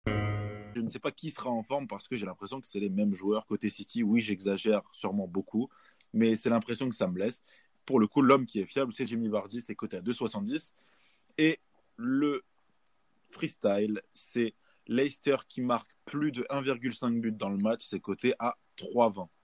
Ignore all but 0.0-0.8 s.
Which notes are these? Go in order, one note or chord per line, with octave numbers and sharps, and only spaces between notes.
G#2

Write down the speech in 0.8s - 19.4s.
Je ne sais pas qui sera en forme parce que j'ai l'impression que c'est les mêmes joueurs côté City. Oui, j'exagère sûrement beaucoup, mais c'est l'impression que ça me laisse. Pour le coup, l'homme qui est fiable, c'est Jimmy Vardy, c'est coté à 2,70. Et le freestyle, c'est Leicester qui marque plus de 1,5 but dans le match, c'est coté à 3,20.